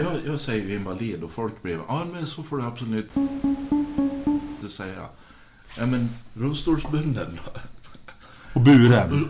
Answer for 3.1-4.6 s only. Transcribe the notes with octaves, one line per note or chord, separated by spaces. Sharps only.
C#4
C#4
D4
C#4
D4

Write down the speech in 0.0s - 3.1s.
men jag, jag säger ju invalid och folk blir ja men så får du absolut